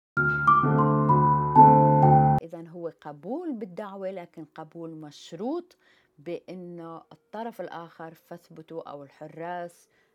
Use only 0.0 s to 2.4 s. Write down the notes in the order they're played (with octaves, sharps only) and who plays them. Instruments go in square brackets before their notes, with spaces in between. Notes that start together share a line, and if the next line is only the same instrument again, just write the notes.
[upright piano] D2 [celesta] F6
[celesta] D6
[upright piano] D3 A3 C4
[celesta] C6
[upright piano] D2 [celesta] B5
[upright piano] D3 A3 C4 [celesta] A5
[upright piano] D2 [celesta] G5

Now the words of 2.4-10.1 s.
اذا هو قبول بالدعوة لكن قبول مشروط بانه الطرف الآخر فثبتوا أو الحراس